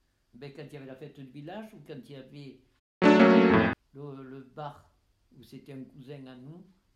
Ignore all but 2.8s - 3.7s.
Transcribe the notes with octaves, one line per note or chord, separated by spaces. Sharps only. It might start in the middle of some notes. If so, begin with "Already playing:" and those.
F#3 A3 D4
F#3 A3 A#3 C#4
F2 A2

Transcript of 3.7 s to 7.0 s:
le, le bar où c'était un cousin à nous,